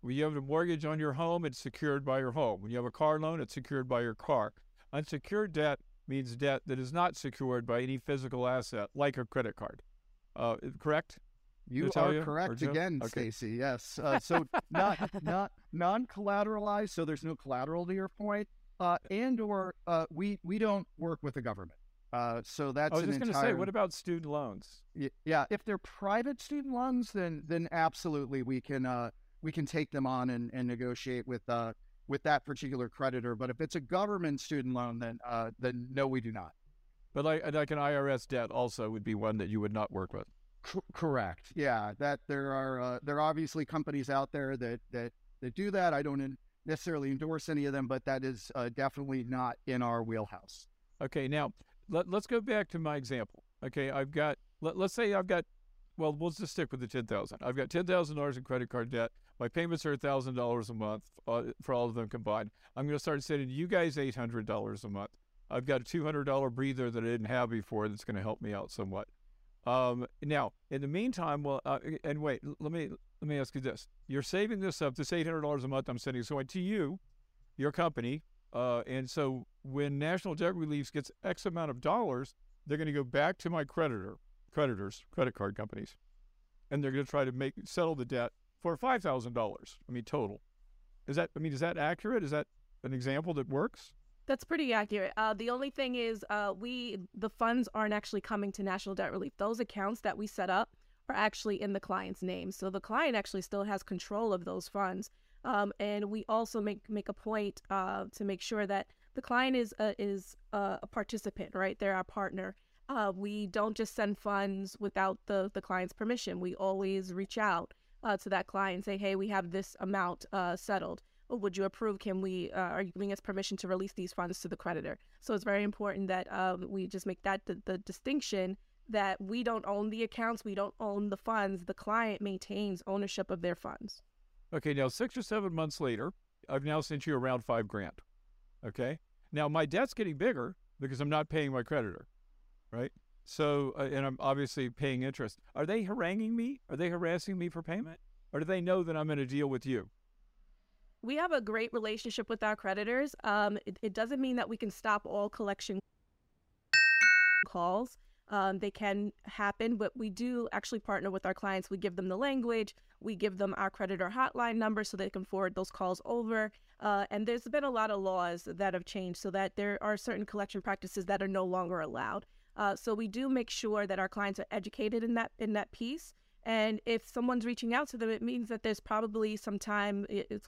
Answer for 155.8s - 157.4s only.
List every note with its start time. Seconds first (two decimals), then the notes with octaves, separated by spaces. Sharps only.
156.73 G6 A#6 E7
157.01 F#6 C#7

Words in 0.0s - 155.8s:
When you have a mortgage on your home, it's secured by your home. When you have a car loan, it's secured by your car. Unsecured debt means debt that is not secured by any physical asset, like a credit card. Uh, correct? You are correct again, okay. Stacey. Yes. Uh, so not not non collateralized, so there's no collateral to your point, uh, and or uh, we we don't work with the government. Uh, so that's. I was just going to say, what about student loans? Yeah, if they're private student loans, then then absolutely we can uh, we can take them on and, and negotiate with uh, with that particular creditor. But if it's a government student loan, then then no, we do not. But like like an IRS debt also would be one that you would not work with. C- correct. Yeah, that there are uh, there are obviously companies out there that that that do that. I don't necessarily endorse any of them, but that is uh, definitely not in our wheelhouse. Okay, now let, let's go back to my example. Okay, I've got let, let's say I've got well, we'll just stick with the ten thousand. I've got ten thousand dollars in credit card debt. My payments are thousand dollars a month uh, for all of them combined. I'm going to start sending you guys eight hundred dollars a month. I've got a two hundred dollar breather that I didn't have before that's going to help me out somewhat. Um, now, in the meantime, well, uh, and wait, let me let me ask you this: You're saving this up, this eight hundred dollars a month I'm sending so to you, your company, uh, and so when National Debt Relief gets X amount of dollars, they're going to go back to my creditor creditors, credit card companies, and they're going to try to make settle the debt for five thousand dollars. I mean, total. Is that? I mean, is that accurate? Is that an example that works? That's pretty accurate. Uh, the only thing is, uh, we the funds aren't actually coming to National Debt Relief. Those accounts that we set up are actually in the client's name, so the client actually still has control of those funds. Um, and we also make make a point uh, to make sure that the client is a, is a participant, right? They're our partner, uh, we don't just send funds without the, the client's permission. We always reach out uh, to that client and say, hey, we have this amount uh, settled. would you approve? Can we, uh, are you giving us permission to release these funds to the creditor? So it's very important that um, we just make that the, the distinction that we don't own the accounts, we don't own the funds. The client maintains ownership of their funds. Okay, now six or seven months later, I've now sent you around five grand. Okay, now my debt's getting bigger because I'm not paying my creditor right? So, uh, and I'm obviously paying interest. Are they haranguing me? Are they harassing me for payment? Or do they know that I'm going to deal with you? We have a great relationship with our creditors. Um, it, it, doesn't mean that we can stop all collection